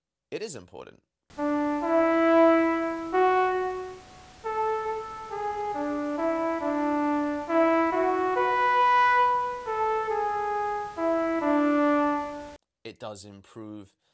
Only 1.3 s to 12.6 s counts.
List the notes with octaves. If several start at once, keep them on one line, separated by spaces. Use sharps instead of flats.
D4
E4
F#4
A4
A4
G#4
D4
E4
D4
E4
F#4
B4
A4
G#4
E4
D4